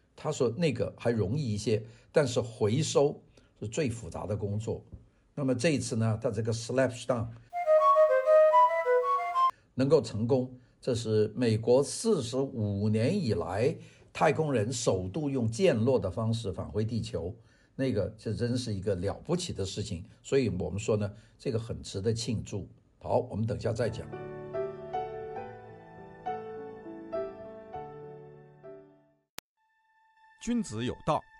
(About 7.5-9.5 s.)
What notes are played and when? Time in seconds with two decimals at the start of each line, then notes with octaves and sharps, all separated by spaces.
7.53 F5
7.65 D#5
7.79 C#6
7.94 D#5
8.08 C5
8.24 D#5
8.52 B5
8.68 E5
8.85 B4
9.02 C#6
9.17 F5
9.34 C6